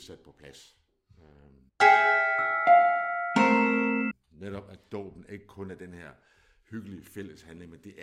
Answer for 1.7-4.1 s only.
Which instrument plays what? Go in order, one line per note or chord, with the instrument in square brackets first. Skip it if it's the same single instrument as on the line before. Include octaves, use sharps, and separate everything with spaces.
[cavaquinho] G#4 E5 G5 [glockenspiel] F6 B6 C#7
[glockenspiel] E6
[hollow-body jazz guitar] F5
[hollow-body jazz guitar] A3 C4 [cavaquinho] A#4 [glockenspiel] B6 C7 E7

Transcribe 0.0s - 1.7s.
sat på plads. Øh,